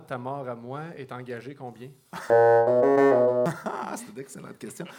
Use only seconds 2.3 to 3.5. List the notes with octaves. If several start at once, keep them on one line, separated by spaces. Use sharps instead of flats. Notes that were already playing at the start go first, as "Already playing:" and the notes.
Already playing: A#2
B2
C#3
C#3
B2
B2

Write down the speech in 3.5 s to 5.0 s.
Ah, c'est une excellente question.